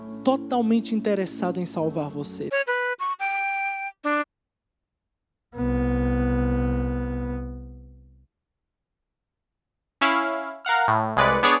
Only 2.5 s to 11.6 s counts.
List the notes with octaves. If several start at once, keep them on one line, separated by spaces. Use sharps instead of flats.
C#5
B4
C#6
G5
D4
C2 B3
C#4 E4 F5
A#4 F5 F#5 F6
A2
C2 G#3 B4 D5 C#7
B3 D4 G#4 C#5 D5